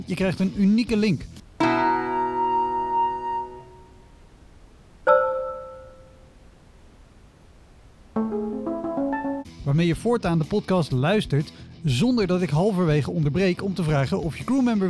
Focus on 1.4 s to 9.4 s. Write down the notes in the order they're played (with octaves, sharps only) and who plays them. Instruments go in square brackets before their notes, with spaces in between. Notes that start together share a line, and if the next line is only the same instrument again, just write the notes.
[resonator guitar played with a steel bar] B2 E4 [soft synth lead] A#5
[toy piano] C5 D5 A5 E6
[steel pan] A3
G#4
C4
E4
E4
C#4
A5
C#4